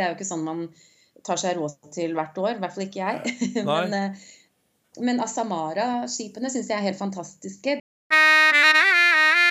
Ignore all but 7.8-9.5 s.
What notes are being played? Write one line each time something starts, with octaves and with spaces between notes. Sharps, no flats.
D#4
D4
D#4
D#4
G4
F4
D#4
F4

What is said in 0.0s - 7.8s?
Det er jo ikke sånn man tar seg råd til hvert år. I hvert fall ikke jeg. men, uh, men Asamara-skipene syns jeg er helt fantastiske.